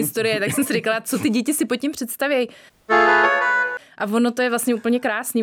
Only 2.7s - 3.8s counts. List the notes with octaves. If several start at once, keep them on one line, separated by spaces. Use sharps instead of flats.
A3 F4 G#4 A4
B4
C#5
B4